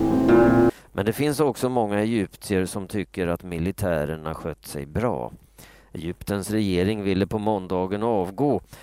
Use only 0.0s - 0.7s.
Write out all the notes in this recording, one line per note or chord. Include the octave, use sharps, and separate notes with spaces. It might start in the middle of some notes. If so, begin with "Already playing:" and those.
Already playing: A2 E3 C4
C4
A#2 E3
C4